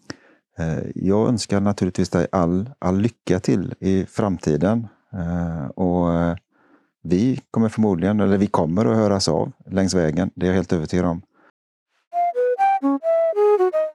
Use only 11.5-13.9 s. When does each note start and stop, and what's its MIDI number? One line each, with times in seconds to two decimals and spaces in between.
12.14 12.29 77
12.35 12.53 71
12.58 12.76 79
12.82 12.96 61
13.03 13.34 76
13.35 13.58 68
13.58 13.68 66
13.72 13.85 75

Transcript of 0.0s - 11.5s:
eh, jag önskar naturligtvis dig all, all lycka till i framtiden. Eh, och eh, vi kommer förmodligen, eller vi kommer att höras av längs vägen. Det är jag helt övertygad om.